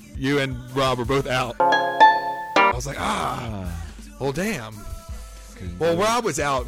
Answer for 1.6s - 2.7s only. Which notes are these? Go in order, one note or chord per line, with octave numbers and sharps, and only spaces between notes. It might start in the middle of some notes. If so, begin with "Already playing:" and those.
Already playing: C#3 F3
G#5
A5
G3 A#3